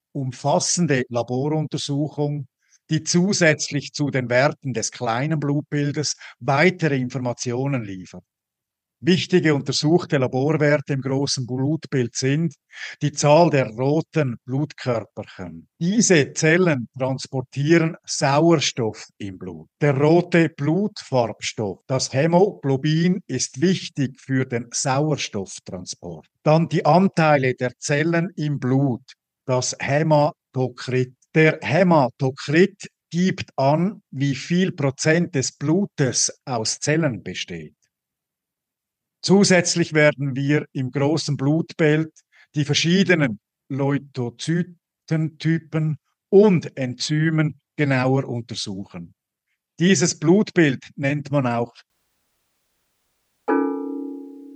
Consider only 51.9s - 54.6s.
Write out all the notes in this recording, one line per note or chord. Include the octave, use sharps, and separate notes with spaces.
C#4 D#4 F4 A4 A#4 G#5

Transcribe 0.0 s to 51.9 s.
umfassende Laboruntersuchung, die zusätzlich zu den Werten des kleinen Blutbildes weitere Informationen liefert. Wichtige untersuchte Laborwerte im großen Blutbild sind die Zahl der roten Blutkörperchen. Diese Zellen transportieren Sauerstoff im Blut. Der rote Blutfarbstoff, das Hämoglobin, ist wichtig für den Sauerstofftransport. Dann die Anteile der Zellen im Blut, das Hämatokrit. Der Hämatokrit gibt an, wie viel Prozent des Blutes aus Zellen besteht. Zusätzlich werden wir im großen Blutbild die verschiedenen Leukozytentypen und Enzymen genauer untersuchen. Dieses Blutbild nennt man auch